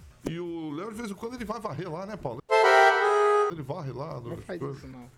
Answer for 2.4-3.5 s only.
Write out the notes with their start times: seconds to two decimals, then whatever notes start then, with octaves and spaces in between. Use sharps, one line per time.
2.51 A4 C5 E5 C6
2.63 G4 A#4 E5 F#5 G5 B5
3.01 G#4